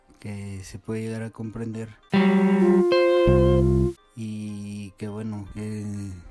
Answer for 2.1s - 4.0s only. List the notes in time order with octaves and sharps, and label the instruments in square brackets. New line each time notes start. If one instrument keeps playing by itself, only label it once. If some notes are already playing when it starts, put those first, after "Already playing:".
[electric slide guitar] F#3 G3
[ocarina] F4
[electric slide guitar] C5
[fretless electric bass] C2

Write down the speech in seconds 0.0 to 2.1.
que se puede llegar a comprender